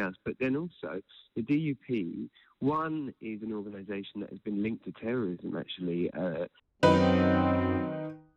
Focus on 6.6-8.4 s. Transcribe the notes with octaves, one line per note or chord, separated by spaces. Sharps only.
F#2 D#3 F#3 C4 D#4 B4